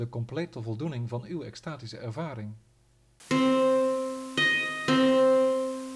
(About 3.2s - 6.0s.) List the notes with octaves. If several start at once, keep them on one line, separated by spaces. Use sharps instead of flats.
C4
D#5
C4